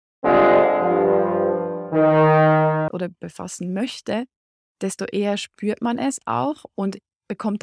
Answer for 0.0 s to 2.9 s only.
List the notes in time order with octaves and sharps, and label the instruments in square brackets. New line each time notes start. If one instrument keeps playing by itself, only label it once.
[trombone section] D3 G3 G#3 C4 F4 G#4
G2 F3
D#3